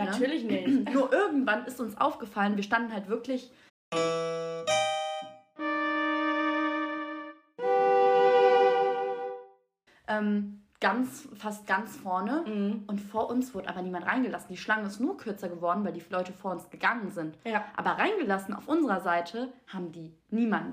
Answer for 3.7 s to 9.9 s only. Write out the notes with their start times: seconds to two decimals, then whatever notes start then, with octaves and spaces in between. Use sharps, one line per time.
3.92 E3 E4
4.68 D#5 G5 B5
5.58 D#4 D5
7.61 G4 B4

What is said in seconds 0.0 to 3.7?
Ne? Natürlich ne? nicht. Nur irgendwann ist uns aufgefallen, wir standen halt wirklich